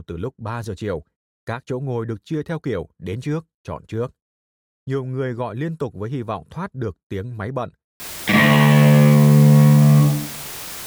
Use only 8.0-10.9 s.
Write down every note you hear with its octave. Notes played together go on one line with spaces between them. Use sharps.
D2 G#2